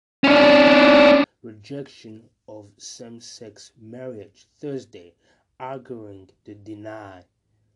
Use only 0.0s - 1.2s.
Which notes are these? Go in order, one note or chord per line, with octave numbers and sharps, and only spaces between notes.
C#4 D4